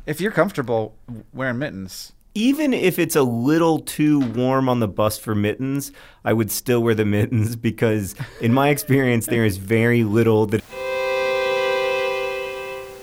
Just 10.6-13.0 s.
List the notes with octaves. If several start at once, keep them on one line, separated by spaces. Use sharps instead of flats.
G4 B4 C5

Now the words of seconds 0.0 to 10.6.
If you're comfortable wearing mittens. Even if it's a little too warm on the bus for mittens, I would still wear the mittens because, in my experience, there is very little that